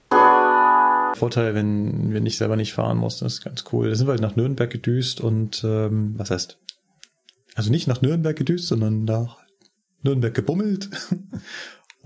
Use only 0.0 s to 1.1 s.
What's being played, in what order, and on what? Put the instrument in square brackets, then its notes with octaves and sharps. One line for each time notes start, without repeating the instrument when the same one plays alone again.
[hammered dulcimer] B3 D4 F#4 G#4